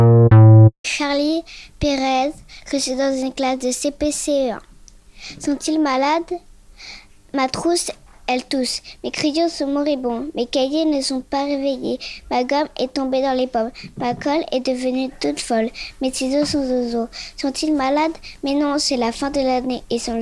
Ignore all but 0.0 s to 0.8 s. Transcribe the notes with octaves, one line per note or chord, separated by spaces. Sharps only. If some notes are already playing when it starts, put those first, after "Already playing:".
Already playing: A#2
A2